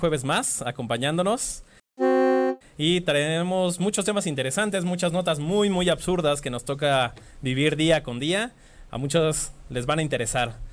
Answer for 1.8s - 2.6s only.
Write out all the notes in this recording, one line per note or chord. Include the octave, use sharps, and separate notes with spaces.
C4 F#4